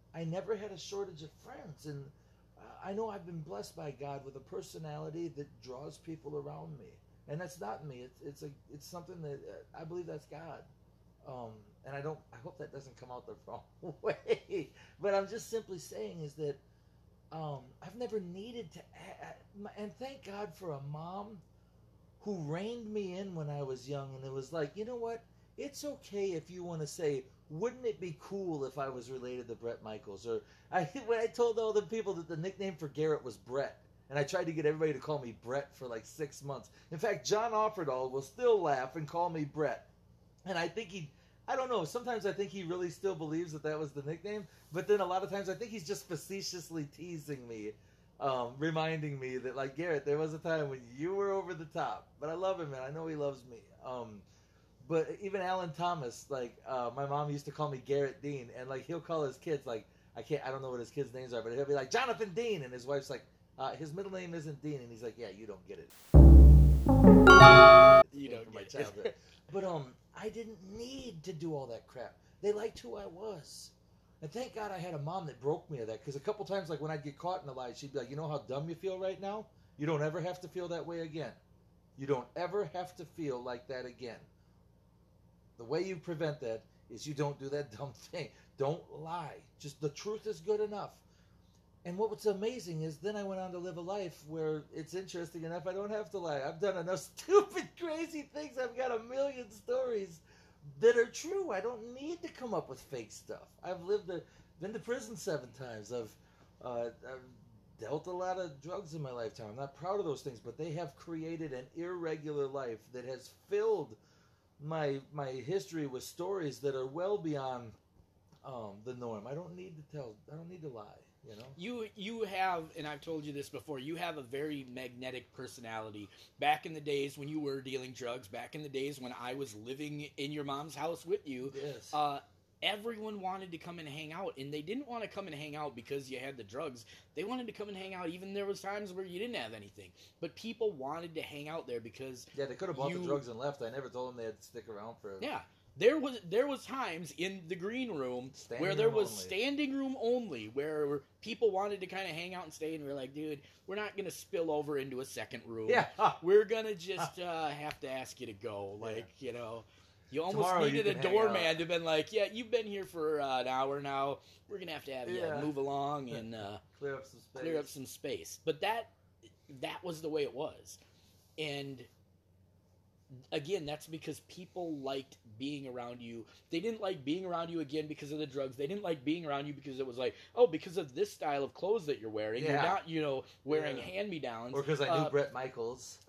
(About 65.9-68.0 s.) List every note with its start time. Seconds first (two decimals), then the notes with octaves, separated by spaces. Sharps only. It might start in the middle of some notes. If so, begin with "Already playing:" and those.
66.14 C2 D3
66.86 G#1 C4
67.04 F#3 G#4
67.27 F#4 C#6 F6
67.40 C3 E5 G#5 D#6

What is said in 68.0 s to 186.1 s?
It's You don't from my get it." childhood." but um, I didn't need to do all that crap. They liked who I was. And thank God I had a mom that broke me of that. Because a couple times, like when I'd get caught in a lie, she'd be like, "You know how dumb you feel right now? You don't ever have to feel that way again. You don't ever have to feel like that again. The way you prevent that is you don't do that dumb thing. Don't lie. Just the truth is good enough." And what was amazing is then I went on to live a life where it's interesting enough I don't have to lie. I've done enough stupid, crazy things. I've got a million stories that are true. I don't need to come up with fake stuff. I've lived a, been to prison seven times. I've, uh, I've dealt a lot of drugs in my lifetime. I'm not proud of those things, but they have created an irregular life that has filled my my history with stories that are well beyond um, the norm. I don't need to tell. I don't need to lie. You know. you you have, and I've told you this before. You have a very magnetic personality. Back in the days when you were dealing drugs, back in the days when I was living in your mom's house with you, Yes. uh, everyone wanted to come and hang out, and they didn't want to come and hang out because you had the drugs. They wanted to come and hang out, even there was times where you didn't have anything. But people wanted to hang out there because yeah, they could have bought you- the drugs and left. I never told them they had to stick around for. yeah. There was there was times in the green room Standing where there was only. standing room only where people wanted to kind of hang out and stay and we are like, dude, we're not gonna spill over into a second room. Yeah. We're gonna just uh, have to ask you to go. Like, you know, you almost Tomorrow you needed a doorman to been like, yeah, you've been here for uh, an hour now. We're gonna have to have you Yeah. move along and uh, Clear up some space. clear up some space. But that that was the way it was, and again, that's because people liked being around you. They didn't like being around you again because of the drugs. They didn't like being around you because it was like, oh, because of this style of clothes that you're wearing. Yeah. You're not, you know, wearing Yeah. hand me downs. Or because I knew Uh, Bret Michaels.